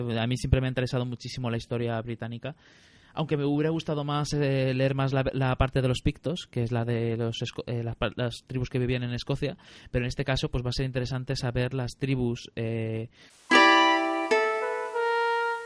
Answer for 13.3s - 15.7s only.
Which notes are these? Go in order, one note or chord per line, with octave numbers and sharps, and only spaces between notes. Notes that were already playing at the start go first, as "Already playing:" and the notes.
E4 G4 D5 B5
A4 E5
B4
A#4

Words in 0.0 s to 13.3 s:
A mí siempre me ha interesado muchísimo la historia británica. Aunque me hubiera gustado más eh, leer más la, la, parte de los pictos, que es la de los, eh, las, las, tribus que vivían en Escocia, pero en este caso pues va a ser interesante saber las tribus eh,